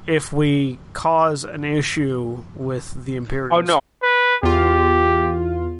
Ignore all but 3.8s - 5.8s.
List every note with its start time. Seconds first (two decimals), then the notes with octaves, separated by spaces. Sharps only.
4.02 B4
4.43 E2 F4 G4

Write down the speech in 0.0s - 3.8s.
if we cause an issue with the Imperials, Oh no,